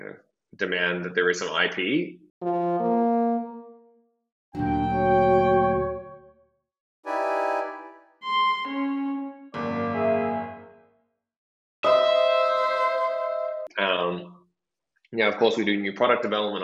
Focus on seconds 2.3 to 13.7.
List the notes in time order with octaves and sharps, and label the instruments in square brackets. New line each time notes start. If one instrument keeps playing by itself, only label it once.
[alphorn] F3
A#3
[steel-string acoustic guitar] D2 A#2 F#3 [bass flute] D4 [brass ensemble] G5
[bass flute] F#4 [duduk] C#5
[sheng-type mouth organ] D#4 E4 G4 B4 D5 G#5
[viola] C6
C#4
[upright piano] G#1 F#2 [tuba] A#3 [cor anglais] D5
[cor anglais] G#4 [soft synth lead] E5
[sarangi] C5 [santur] D#5 [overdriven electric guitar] E5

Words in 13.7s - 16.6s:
um, yeah of course we do new product development